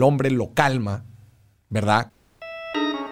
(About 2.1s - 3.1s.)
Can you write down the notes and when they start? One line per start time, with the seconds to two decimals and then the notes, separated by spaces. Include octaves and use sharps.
2.42 E5
2.74 D4 D#4 G#4 A4 A#6
2.94 C#4